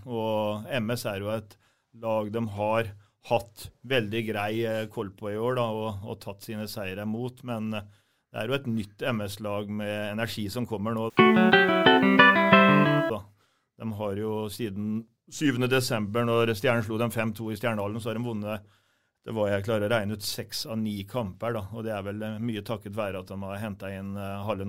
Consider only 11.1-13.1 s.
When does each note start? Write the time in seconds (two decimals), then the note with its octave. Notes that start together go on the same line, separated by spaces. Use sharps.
11.19 A3 F#4
11.36 F#3
11.53 F#3 G4
11.69 E4
11.86 C4 F#4 A4
12.03 G3
12.19 G3 B4 D5
12.36 E4
12.52 G3 C5 E5
12.69 D3
12.86 E4